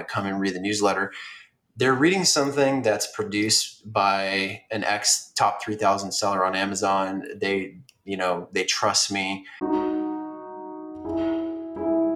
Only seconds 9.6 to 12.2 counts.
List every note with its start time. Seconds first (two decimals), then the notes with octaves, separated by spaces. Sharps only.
9.61 D#4 F#4
11.05 E4 G#4
11.76 E4 G#4